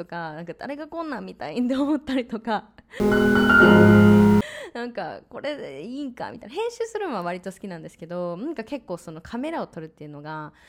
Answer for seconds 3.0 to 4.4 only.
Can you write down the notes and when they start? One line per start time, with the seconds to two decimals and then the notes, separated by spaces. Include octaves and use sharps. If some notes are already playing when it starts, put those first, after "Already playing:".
Already playing: B2 G#3
3.12 F#6
3.35 F#6
3.49 F6
3.60 G#2 F3 G#3 F#6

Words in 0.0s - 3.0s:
とかなんか誰がこんなんみたいんで思ったりとか